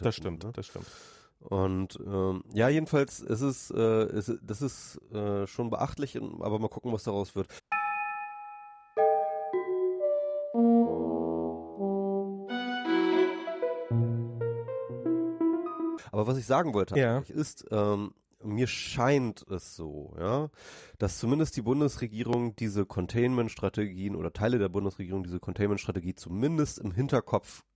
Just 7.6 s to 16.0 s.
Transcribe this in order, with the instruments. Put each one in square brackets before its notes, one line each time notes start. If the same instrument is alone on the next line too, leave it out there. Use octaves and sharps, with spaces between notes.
[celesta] G#5 E6 A6 D#7
A4 D#5 G5
F#4
[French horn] D5
A#3
E2
G3
[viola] B3 F#5
F#3 E4
[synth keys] E5
B4
A#2
A#4
C5
B2
E4
E4
F4
D#6
E4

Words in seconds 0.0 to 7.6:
Das stimmt, ne? das stimmt. Und ähm, ja, jedenfalls ist es, äh, ist, das ist äh, schon beachtlich, aber mal gucken, was daraus wird.